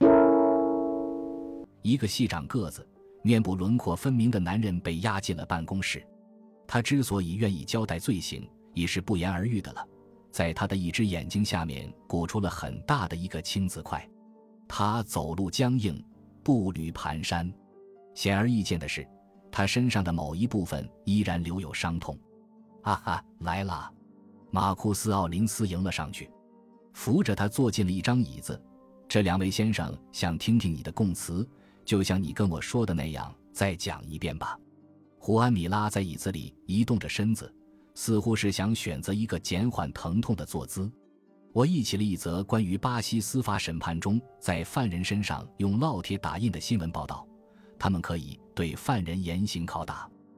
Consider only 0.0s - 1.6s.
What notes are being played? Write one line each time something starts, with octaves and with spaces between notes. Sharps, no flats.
C#4 E4 A4 A#4